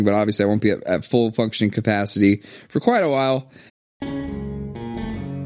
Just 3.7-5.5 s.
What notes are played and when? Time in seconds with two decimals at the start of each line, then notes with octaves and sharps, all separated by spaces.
4.02 D#1 G#1 C#3 C#4
4.24 C#2 F#2 G#3
4.75 A#2
4.94 F#1 C2 C3 A3
5.12 F#2 C#3